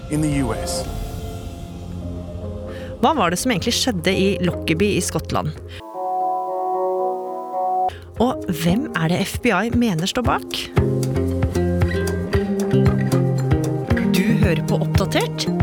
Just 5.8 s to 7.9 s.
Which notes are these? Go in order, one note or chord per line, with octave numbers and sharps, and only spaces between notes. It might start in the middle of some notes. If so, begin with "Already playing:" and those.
Already playing: A3 E4 C#5
F#3
E4
F#3
F#3
B3
E4
F#3